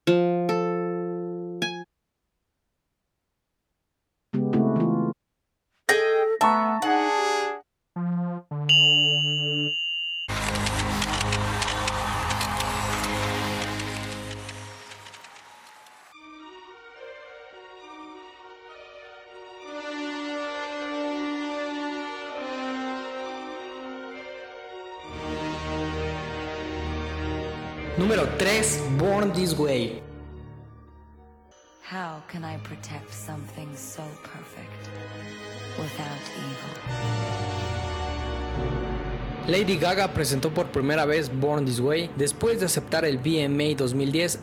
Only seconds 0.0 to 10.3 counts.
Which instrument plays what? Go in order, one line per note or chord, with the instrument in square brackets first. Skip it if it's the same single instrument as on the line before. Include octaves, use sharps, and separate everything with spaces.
[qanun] F3
A4
G#5
[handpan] C#3 G#3 B3 G4
C#3 A3 C4 E4 F#4
E3 F4
[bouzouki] G#4 D#5 G5 [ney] A4 [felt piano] A#6
[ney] A3 [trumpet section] B3 [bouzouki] E5 [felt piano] A5 A#5 C#6
[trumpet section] D4 G#4 [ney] D#4 [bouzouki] F#5
[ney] G4
[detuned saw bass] F3
D3
[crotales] F7 F#7